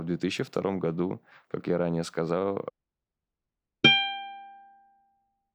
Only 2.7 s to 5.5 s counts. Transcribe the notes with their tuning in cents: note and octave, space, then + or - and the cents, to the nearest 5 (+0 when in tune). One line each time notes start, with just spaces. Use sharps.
G5 +20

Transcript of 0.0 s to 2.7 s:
2002 году, как я ранее сказал,